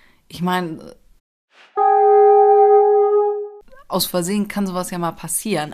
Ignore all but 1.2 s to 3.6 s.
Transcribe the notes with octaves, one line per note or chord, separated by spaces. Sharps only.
G#4 G5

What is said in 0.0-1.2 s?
Ich meine,